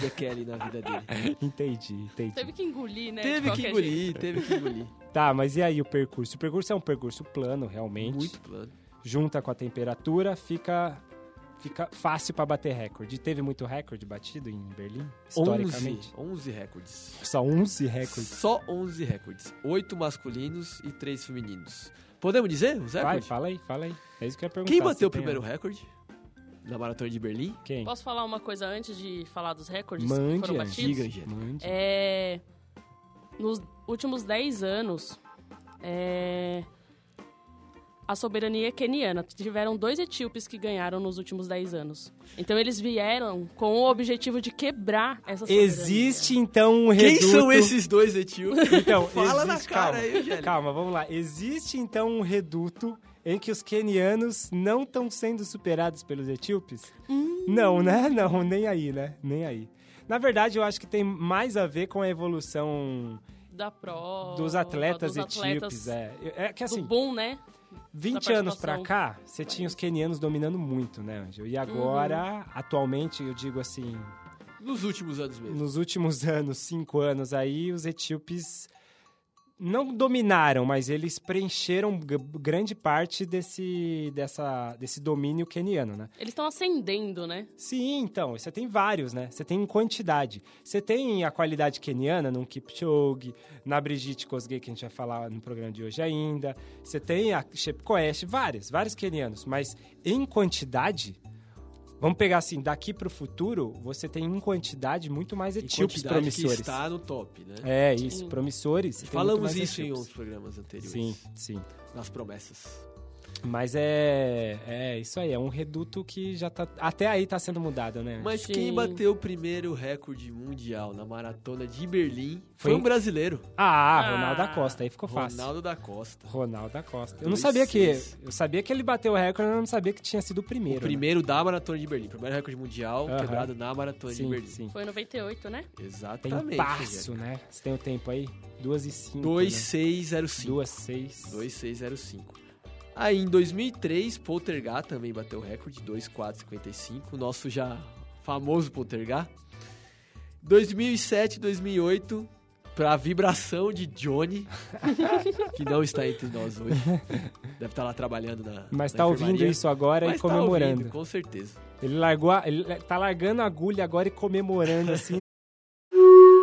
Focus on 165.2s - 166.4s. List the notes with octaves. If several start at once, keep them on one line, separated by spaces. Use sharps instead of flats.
F#4